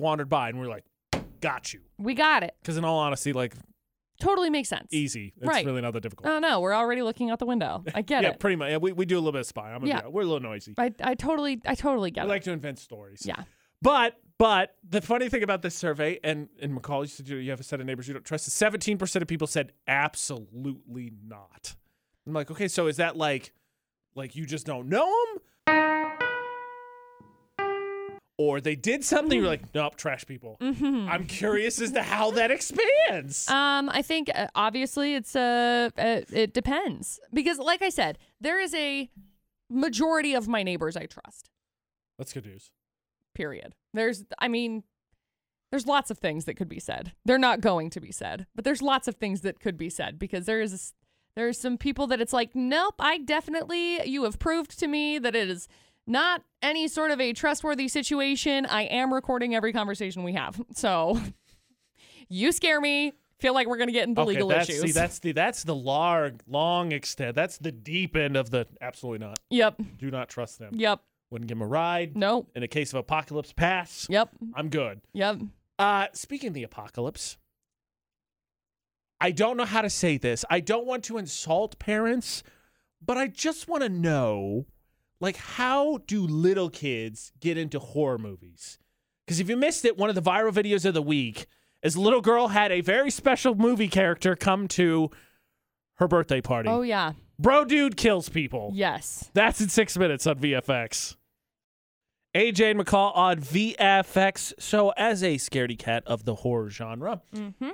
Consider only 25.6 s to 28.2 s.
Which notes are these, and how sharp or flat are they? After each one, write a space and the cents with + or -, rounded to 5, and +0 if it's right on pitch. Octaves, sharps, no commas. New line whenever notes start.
D#4 -5
B4 -15
G4 +20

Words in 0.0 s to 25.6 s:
wandered by, and we are like, got you. We got it. Because in all honesty, like, Totally makes sense. easy. It's Right. really not that difficult. Oh, no. We're already looking out the window. I get it. yeah, it. pretty much. Yeah, we, we do a little bit of spy. I'm gonna Yeah. be- we're a little noisy. I, I totally, I totally get We it. like to invent stories. yeah. But but the funny thing about this survey, and and McCall, you said you you have a set of neighbors you don't trust. Seventeen percent of people said absolutely not. I'm like, okay, so is that like like you just don't know them,